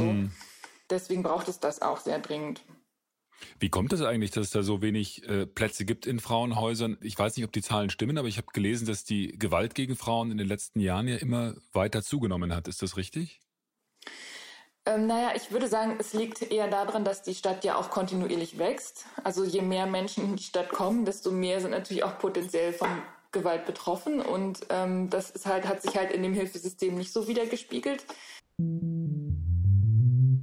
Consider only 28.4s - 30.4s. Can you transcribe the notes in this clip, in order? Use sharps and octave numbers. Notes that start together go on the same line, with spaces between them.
E3
E3
D3
E2
F2
G2
A2
B2
C3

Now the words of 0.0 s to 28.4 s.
Mhm. Deswegen braucht es das auch sehr dringend. Wie kommt es eigentlich, dass es da so wenig äh, Plätze gibt in Frauenhäusern? Ich weiß nicht, ob die Zahlen stimmen, aber ich habe gelesen, dass die Gewalt gegen Frauen in den letzten Jahren ja immer weiter zugenommen hat. Ist das richtig? Ähm, naja, ich würde sagen, es liegt eher daran, dass die Stadt ja auch kontinuierlich wächst. Also je mehr Menschen in die Stadt kommen, desto mehr sind natürlich auch potenziell von Gewalt betroffen. Und ähm, das ist halt, hat sich halt in dem Hilfesystem nicht so wiedergespiegelt